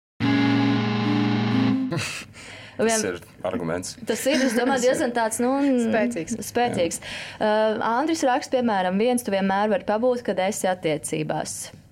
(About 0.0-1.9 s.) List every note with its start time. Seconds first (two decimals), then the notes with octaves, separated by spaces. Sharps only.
0.21 A#2 G#3 C#4
1.04 D4
1.51 C4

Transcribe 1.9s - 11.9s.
Tas ir arguments. Tas ir, es domāju, diezgan tāds nu, Spēcīgs. spēcīgs. Uh, Andris raksta, piemēram, viens tu vienmēr vari pabūt, kad esi attiecībās.